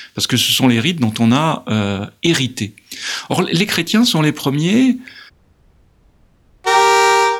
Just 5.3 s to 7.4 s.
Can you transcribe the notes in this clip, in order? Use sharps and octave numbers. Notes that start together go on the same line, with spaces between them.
G4 A#4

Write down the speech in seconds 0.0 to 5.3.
parce que ce sont les rites dont on a euh, hérité. Or, les chrétiens sont les premiers